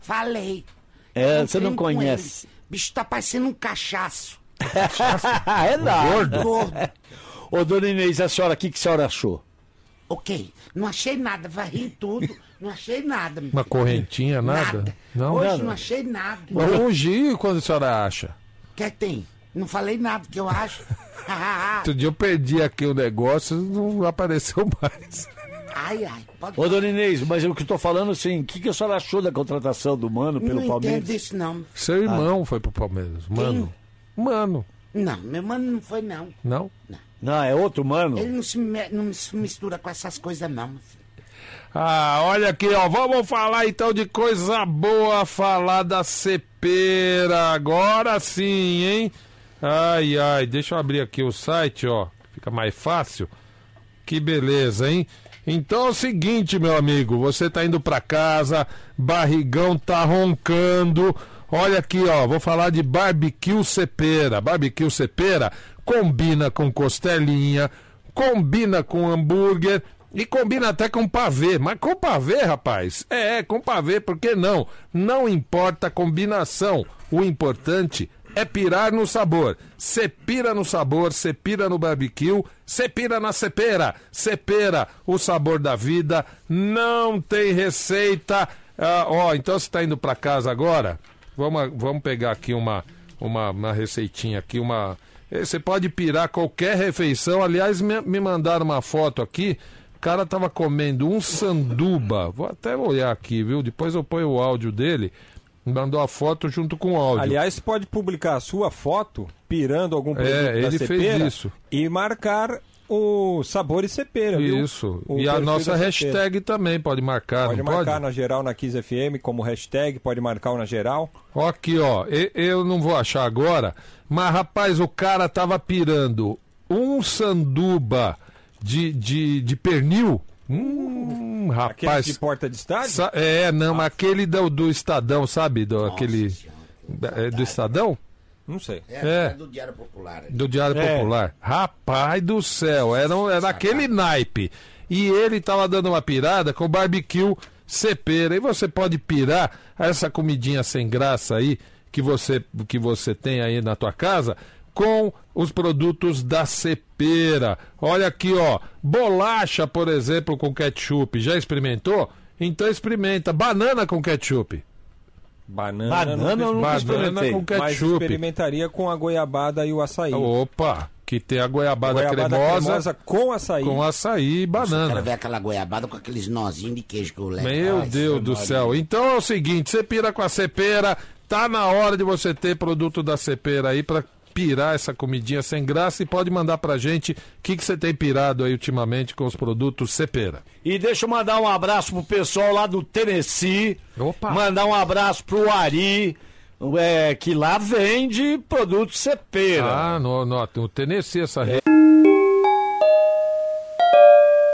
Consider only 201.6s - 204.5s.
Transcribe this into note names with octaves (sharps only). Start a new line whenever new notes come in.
D#4
G4
G#5
D#5
F5
D5